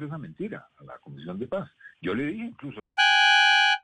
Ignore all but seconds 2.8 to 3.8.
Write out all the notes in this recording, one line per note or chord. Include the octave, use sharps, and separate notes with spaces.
G5 G#5 F#6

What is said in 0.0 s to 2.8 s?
esa mentira a la Comisión de Paz. Yo le dije incluso